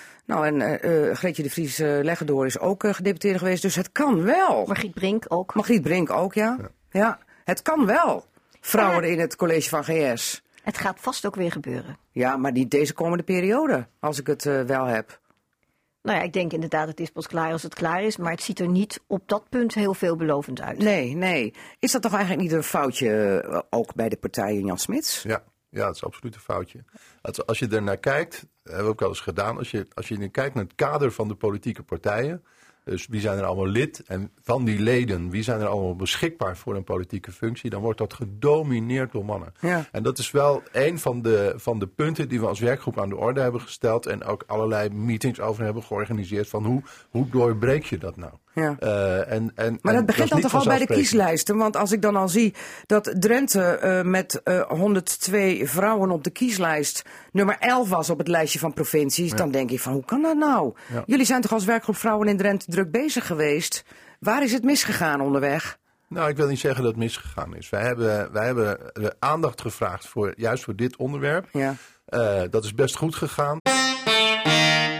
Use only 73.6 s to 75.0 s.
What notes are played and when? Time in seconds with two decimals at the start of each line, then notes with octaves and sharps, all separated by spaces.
73.66 C4
74.07 A3
74.45 D#3 A#3